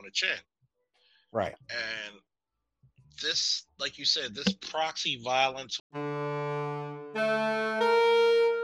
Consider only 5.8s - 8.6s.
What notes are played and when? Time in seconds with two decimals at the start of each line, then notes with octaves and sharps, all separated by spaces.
5.94 D3
7.16 A3
7.80 A#4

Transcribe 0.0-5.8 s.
the chin. Right. And this, like you said, this proxy violence